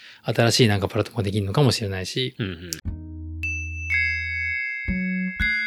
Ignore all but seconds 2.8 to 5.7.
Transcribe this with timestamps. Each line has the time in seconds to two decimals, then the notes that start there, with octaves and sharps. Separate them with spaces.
2.85 E2 D#4
3.43 E7
3.90 G#6 C7 C#7
4.88 F#3
5.40 A3 F#6 G#6 C7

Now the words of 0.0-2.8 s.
新しいなんかプラットフォームができるのかもしれないし、うんうん。